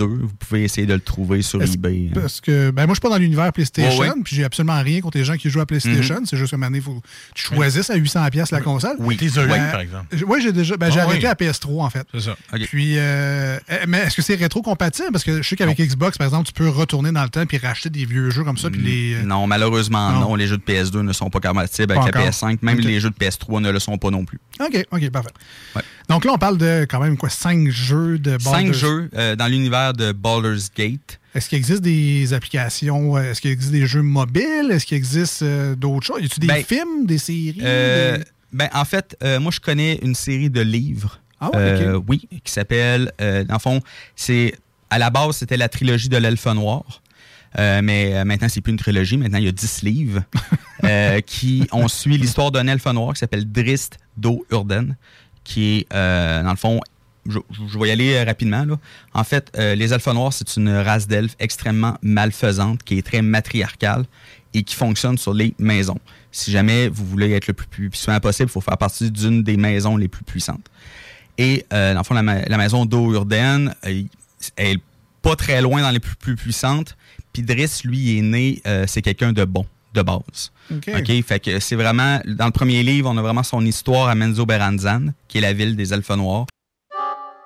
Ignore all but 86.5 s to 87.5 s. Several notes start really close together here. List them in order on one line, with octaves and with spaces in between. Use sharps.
D5 G4 G#4 C#4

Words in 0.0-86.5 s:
Vous pouvez essayer de le trouver sur eBay. hein. Parce que ben moi, je suis pas dans l'univers PlayStation, Ouais, ouais. puis j'ai absolument rien contre les gens qui jouent à PlayStation. C'est juste que maintenant, il faut que tu choisisses à 800 pièces la console. Oui. T'es un Euh, par exemple. Oui, j'ai déjà ben, j'ai Ah, arrêté oui. à PS3 en fait. C'est ça. Puis, euh, eh, mais est-ce que c'est rétro-compatible? Parce que je sais qu'avec Xbox, par exemple, tu peux retourner dans le temps puis racheter des vieux jeux comme ça. Puis les, euh, Non, malheureusement, Non. non. Les jeux de PS2 ne sont pas compatibles avec Pas la encore. PS5. Même les jeux de PS3 ne le sont pas non plus. OK, OK, parfait. Ouais. Donc là, on parle de quand même quoi, cinq jeux de Cinq Baldur's- jeux euh, dans l'univers de Baldur's Gate. Est-ce qu'il existe des applications? euh, Est-ce qu'il existe des jeux mobiles? Est-ce qu'il existe euh, d'autres choses? Y a-t-il des Ben, films, des séries? Euh, des- ben, en fait, moi, je connais une série de livres. Ah ouais. Oui, qui s'appelle. dans le fond, c'est. À la base, c'était la trilogie de l'Elfe Noir. Euh, mais euh, maintenant, c'est plus une trilogie. Maintenant, il y a 10 livres euh, qui on suit l'histoire d'un elfe noir qui s'appelle Drist Do Urden, qui est, euh, dans le fond, je, vais y aller euh, rapidement. En fait, euh, les elfes noirs, c'est une race d'elfes extrêmement malfaisante, qui est très matriarcale et qui fonctionne sur les maisons. Si jamais vous voulez être le plus puissant possible, il faut faire partie d'une des maisons les plus puissantes. Et dans le fond, la, ma- la maison d'O-Urden euh, elle est pas très loin dans les plus, puissantes. Puis lui, est né, c'est quelqu'un de bon, de base. OK. OK? Fait que c'est vraiment, dans le premier livre, on a vraiment son histoire à Menzoberranzan, qui est la ville des elfes noirs.